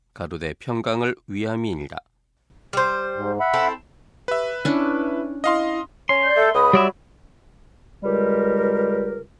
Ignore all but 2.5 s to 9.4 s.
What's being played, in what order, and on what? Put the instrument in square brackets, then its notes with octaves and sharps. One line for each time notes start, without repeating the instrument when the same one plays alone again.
[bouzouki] G3 C5
[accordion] G#2
E5 F#5 B5
[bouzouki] C4 E4 A4
[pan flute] G4 [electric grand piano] B4 E5
[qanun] C#4 D4 [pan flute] E4
[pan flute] E4 [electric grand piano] D#5 F5 C6
[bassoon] C#4 [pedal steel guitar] C6
[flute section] D5 G6
[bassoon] A3 [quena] A4
[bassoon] C#2 [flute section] B5 [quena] D#6
[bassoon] F#3 [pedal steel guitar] G3 D5 E5
[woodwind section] C#2 G3 G#3 G4 A#4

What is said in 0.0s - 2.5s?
가로되 평강을 위함이니라.